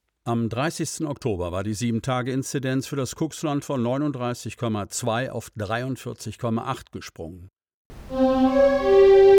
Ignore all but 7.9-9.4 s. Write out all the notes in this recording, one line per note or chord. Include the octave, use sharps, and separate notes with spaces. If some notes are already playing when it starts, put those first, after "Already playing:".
C4
C#5
G4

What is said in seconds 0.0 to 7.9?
Am 30. Oktober war die 7-Tage-Inzidenz für das Cuxland von 39,2 auf 43,8 gesprungen.